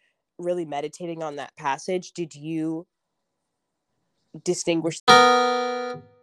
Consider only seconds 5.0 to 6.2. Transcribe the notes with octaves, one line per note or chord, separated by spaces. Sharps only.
B3 A#4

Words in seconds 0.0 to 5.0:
really meditating on that passage did you distinguish